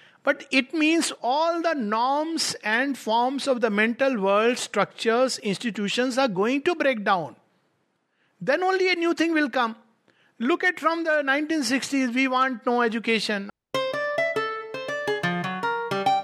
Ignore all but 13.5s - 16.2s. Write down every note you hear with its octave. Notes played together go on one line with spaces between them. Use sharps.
C5
D5
E5
A4
C5
D5
G#4
F3
F#3
A#4
G3
G5